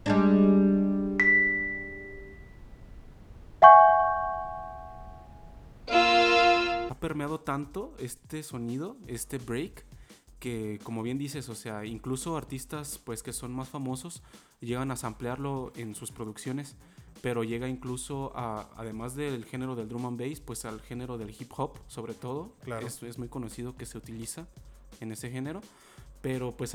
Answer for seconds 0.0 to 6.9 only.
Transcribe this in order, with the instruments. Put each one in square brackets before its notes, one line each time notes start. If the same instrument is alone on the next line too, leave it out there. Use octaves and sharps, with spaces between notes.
[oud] G3 G#3 D4
[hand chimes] B6
[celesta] E5 F#5 G#5 C#6 G6
[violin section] A#3 F4 F5 E6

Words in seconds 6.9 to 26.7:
ha permeado tanto este sonido, este break, que como bien dices, o sea, incluso artistas pues que son más famosos llegan a samplearlo en sus producciones, pero llega incluso a, además del género del drum and bass, pues al género del hip hop, sobre todo. Claro. Es, es muy conocido que se utiliza en ese género, pero pues